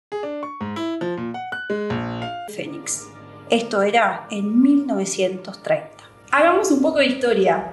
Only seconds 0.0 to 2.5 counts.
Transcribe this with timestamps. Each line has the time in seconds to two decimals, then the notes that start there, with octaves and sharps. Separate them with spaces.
0.12 G#4
0.23 D4
0.43 C#6
0.61 G#2
0.76 E4
1.01 F3
1.17 A#2
1.34 F#5
1.52 F#6
1.70 G#3
1.90 A#1
2.22 F5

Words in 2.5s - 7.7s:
fénix. Esto era en 1930. Hagamos un poco de historia.